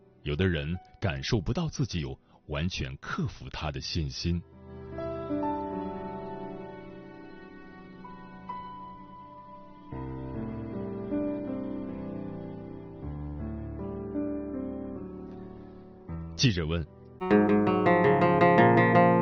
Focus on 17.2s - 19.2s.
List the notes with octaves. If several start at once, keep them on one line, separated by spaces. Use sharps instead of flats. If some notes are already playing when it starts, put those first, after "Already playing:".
Already playing: F#3
G#2
G#2
F#3
F3
C#3
F3
F3
A#2
F3
F3